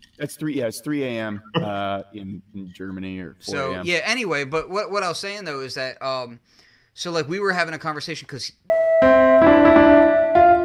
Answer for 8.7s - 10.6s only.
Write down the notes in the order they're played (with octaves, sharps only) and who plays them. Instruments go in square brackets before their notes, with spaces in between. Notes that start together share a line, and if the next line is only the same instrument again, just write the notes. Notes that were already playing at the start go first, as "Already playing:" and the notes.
Already playing: [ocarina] E5
[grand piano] C4
E4
D4
E4
D4
F4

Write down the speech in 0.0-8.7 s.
That's three. Yeah, it's three a.m. Uh, in in Germany or four So yeah. Anyway, but what what I was saying though is that um, so like we were having a conversation because